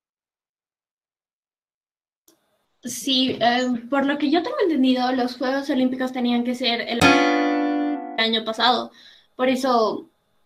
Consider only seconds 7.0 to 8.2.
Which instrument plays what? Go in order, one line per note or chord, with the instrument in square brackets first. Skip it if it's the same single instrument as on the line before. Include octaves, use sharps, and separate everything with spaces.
[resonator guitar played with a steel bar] B3 C#4 F4 [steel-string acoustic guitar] D4